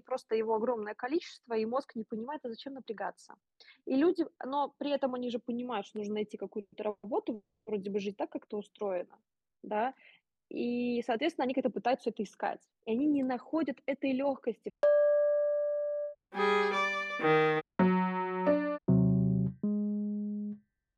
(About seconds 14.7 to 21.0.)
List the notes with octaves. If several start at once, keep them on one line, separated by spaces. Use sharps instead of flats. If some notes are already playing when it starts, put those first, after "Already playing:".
D5
G3 G#4
D5
D#3
F#3
D4
D#2 C3 F#3
G#3